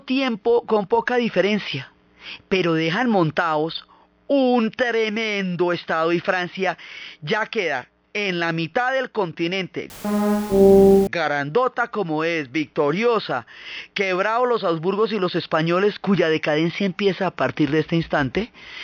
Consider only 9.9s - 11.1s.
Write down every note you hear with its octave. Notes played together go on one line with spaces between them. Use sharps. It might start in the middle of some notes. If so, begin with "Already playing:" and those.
G#3
F1 G3